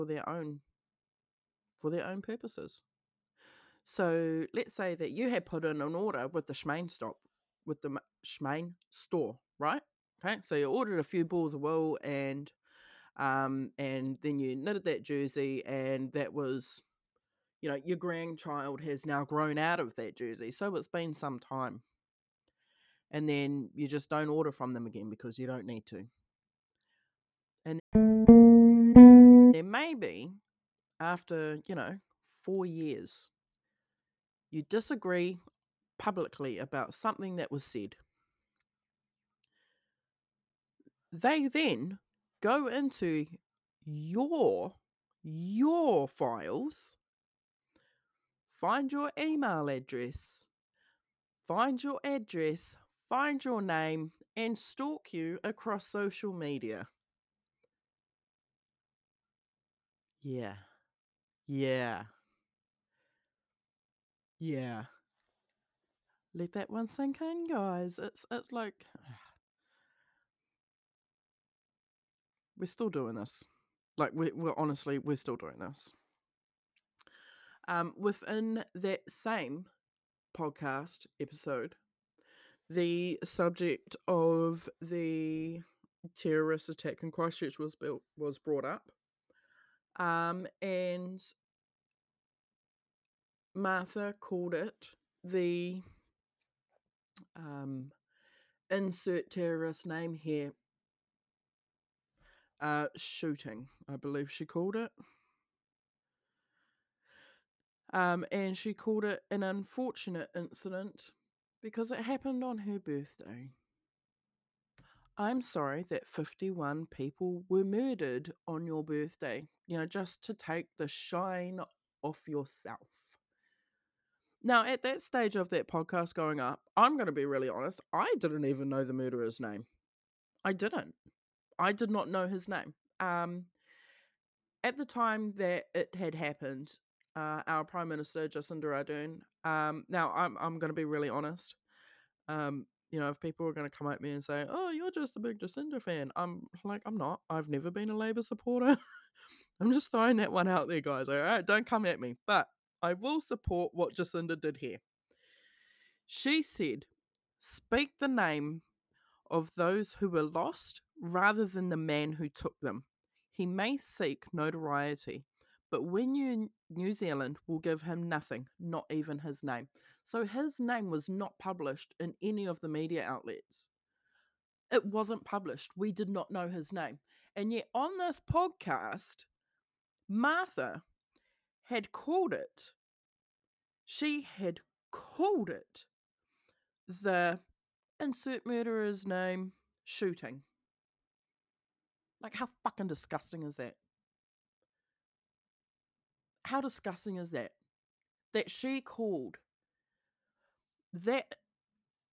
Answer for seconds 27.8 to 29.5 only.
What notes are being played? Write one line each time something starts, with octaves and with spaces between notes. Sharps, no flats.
A3
A#3
B3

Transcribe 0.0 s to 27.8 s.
their own for their own purposes. So let's say that you had put in an order with the Shmame stop, with the Shmame store, right? Okay, so you ordered a few balls of wool and um and then you knitted that jersey and that was you know your grandchild has now grown out of that jersey so it's been some time and then you just don't order from them again because you don't need to and